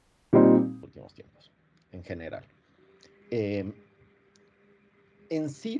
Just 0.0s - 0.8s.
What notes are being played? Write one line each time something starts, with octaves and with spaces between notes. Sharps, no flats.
A#2 G3 C4 D#4